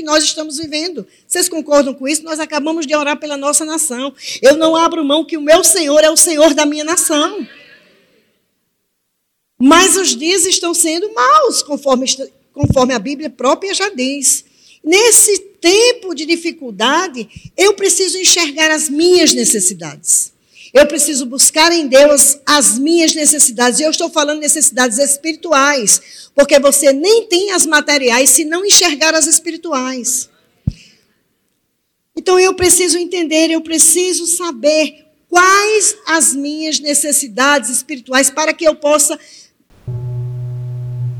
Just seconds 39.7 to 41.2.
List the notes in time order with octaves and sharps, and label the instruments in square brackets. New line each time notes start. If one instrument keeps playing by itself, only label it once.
[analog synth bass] B2